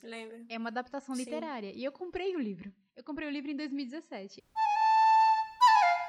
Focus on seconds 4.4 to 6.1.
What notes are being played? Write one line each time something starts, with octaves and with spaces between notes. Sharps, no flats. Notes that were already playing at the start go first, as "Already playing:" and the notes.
A5
G#5
A5
B5
A5
G#5
F5